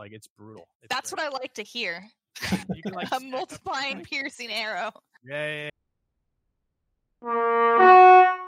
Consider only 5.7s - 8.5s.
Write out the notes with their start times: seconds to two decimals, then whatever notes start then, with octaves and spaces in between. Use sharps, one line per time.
7.25 A#3
7.79 F#4